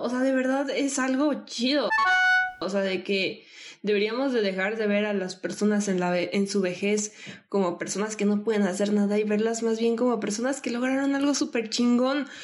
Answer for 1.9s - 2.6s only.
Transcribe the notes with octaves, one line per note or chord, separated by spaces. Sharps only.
A5
C#6
F#5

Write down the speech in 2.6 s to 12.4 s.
O sea, de que Deberíamos de dejar de ver a las personas en, la en su vejez como personas que no pueden hacer nada y verlas más bien como personas que lograron algo súper chingón.